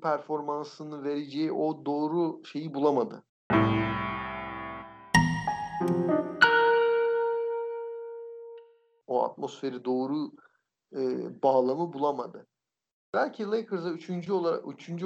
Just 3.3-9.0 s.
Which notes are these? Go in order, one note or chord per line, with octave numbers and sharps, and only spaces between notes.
C2 A2
A#5
G#5
C3 F3 F#3
D4 D#4
A#4 A#5 F6 F#6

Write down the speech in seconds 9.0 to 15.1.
O atmosferi doğru e, bağlamı bulamadı. Belki Lakers'a üçüncü olarak üçüncü